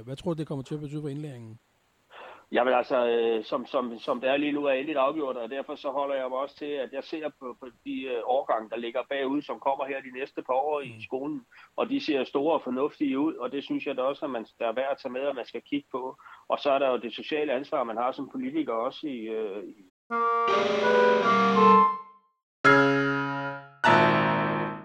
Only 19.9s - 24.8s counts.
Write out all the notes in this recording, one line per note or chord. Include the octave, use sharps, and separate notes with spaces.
A#3
G4 G#4 D5
B4
G3 A#3 A#4
A4 C6
C#3 E6 F6 G#6 C7
G#1 A#2 E5 A5 A#5 F#6